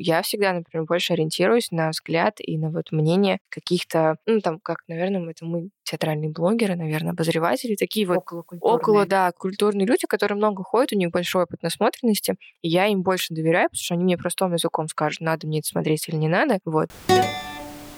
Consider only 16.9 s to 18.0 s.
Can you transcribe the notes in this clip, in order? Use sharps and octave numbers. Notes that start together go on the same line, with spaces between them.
F#4
B3
D4